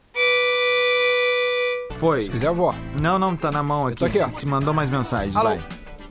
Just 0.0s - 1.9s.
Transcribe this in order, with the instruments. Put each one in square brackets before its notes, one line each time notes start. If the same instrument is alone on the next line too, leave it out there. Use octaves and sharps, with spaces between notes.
[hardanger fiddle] B4 D6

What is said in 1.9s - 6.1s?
Foi. Se quiser, eu vou. Não, não, tá na mão aqui. aqui, ó. Te mandou mais mensagens, Alô? vai.